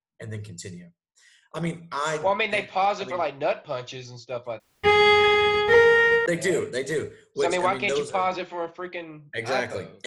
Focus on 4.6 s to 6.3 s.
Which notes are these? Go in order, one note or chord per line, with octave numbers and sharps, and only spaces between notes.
G#4
A#4